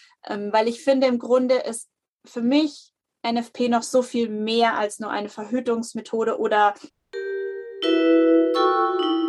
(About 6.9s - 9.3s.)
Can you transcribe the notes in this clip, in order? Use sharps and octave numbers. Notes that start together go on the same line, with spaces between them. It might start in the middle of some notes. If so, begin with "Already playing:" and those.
G4 A#4
E4 F#4 A#4 B4 E5
F4 F#4 A4 G5 C#6 E6
D#4 E4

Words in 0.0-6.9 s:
ähm, weil ich finde, im Grunde ist für mich NFP noch so viel mehr als nur eine Verhütungsmethode oder